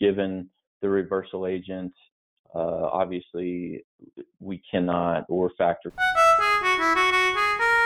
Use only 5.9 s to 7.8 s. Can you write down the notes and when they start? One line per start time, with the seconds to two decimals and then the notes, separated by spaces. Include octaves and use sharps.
5.99 F#5
6.15 E5
6.40 G#4
6.63 F#4
6.80 E4
6.96 F#4
7.12 F#4
7.36 G#4
7.60 A#4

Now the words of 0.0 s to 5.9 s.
given the reversal agent, uh, obviously we cannot or factor